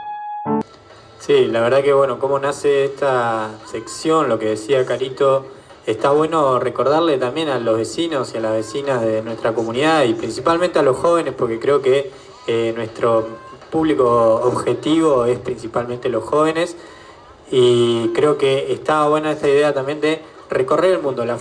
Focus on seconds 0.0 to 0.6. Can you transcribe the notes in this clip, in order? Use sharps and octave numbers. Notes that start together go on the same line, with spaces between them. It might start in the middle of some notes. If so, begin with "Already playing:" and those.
Already playing: G#5
D3 A3